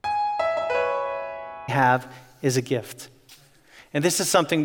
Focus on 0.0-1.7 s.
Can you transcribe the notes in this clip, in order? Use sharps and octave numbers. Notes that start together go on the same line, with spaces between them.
G#5
E5
E5
B4
C#5